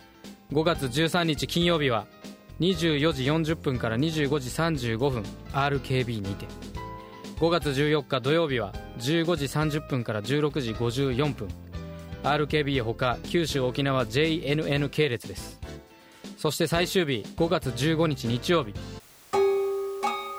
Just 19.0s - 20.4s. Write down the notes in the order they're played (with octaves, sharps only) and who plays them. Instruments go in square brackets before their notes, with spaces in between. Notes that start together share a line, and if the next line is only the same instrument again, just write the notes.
[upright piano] G4 [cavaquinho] C#5 G#5 D#6
[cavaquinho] C#5 G#5 D#6